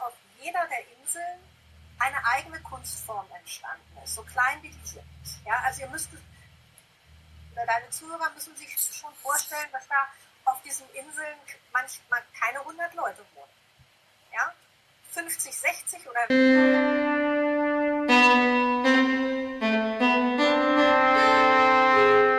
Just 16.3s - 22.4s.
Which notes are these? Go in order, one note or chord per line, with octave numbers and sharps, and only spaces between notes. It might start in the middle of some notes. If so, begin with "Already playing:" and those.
Already playing: C4
D4
B3
C4
A3
B3
C4 D4
D4
A4
G#4